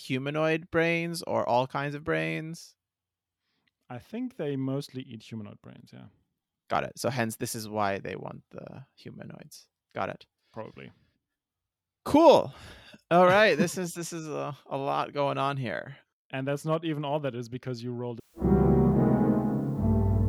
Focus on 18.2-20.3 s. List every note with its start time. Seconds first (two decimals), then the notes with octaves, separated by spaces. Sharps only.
18.38 C#2 B2 E3 F#3 G3 A#3
18.92 C3 D#3 F3 G#3 A3 B3
19.43 C#3
19.75 A#1 G2 A3